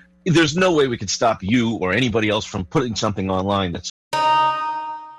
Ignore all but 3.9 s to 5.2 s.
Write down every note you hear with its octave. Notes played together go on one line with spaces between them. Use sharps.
D#4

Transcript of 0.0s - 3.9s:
There's no way we could stop you or anybody else from putting something online that's